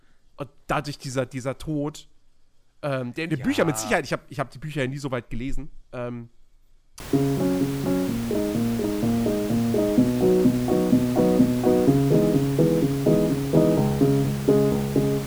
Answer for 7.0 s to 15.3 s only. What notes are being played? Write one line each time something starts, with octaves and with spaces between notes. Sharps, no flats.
C#3
F#3 C#4
C#3
F#3 C#4
A#2
G#3 D#4
A#2
G#3 D#4
A#2
G#3 D#4
A#2
G#3 D#4
B2
F#3 B3 D#4 F#4
B2
F#3 B3 D#4 F#4
B2
F#3 B3 D#4 F#4
B2
F#3 B3 D#4 F#4
C#3
E3 G#3 B3 D#4
C#3
E3 G#3 B3 D#4
C#3
E3 G#3 B3 D#4
C#3
E3 G#3 B3 D#4
C#2
C#3 G#3
C#2
C#3 G#3
C#2
C#3 G#3